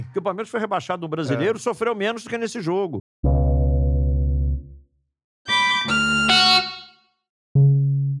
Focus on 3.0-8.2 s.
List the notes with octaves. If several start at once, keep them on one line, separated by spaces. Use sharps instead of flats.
C#2 B2
B5 D6 G6
D2 F6
F#4
C#3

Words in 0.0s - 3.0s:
Porque o Palmeiras foi rebaixado no brasileiro, sofreu menos do que nesse jogo.